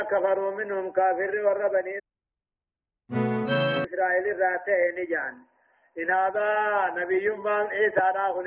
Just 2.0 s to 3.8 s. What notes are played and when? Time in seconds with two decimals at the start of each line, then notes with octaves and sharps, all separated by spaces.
3.11 B2 A3 B3
3.47 C#3 E3 B3 C#5 E6 G6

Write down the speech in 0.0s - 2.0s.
كفروا منهم كافر ور بني